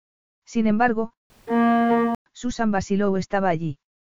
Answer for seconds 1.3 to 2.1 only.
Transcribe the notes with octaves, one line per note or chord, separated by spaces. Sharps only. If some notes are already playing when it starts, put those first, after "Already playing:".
A#3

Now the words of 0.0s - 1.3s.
Sin embargo,